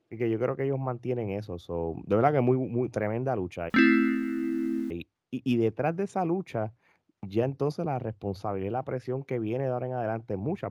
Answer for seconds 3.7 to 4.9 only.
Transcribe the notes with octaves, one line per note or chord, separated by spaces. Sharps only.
A3 C4 E4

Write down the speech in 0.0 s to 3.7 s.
Que yo creo que ellos mantienen eso. So, de verdad que muy, muy tremenda lucha.